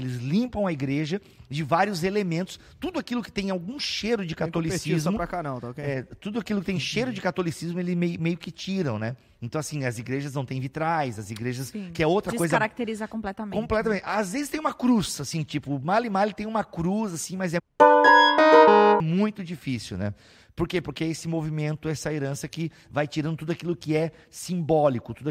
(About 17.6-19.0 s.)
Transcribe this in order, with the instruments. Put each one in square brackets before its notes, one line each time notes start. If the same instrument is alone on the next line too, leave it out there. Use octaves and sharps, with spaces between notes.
[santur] D4 B4
[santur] C5 A#5 B5 [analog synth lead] G#6
[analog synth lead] D#4 [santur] F#5
[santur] A#4 B5
[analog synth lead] G#3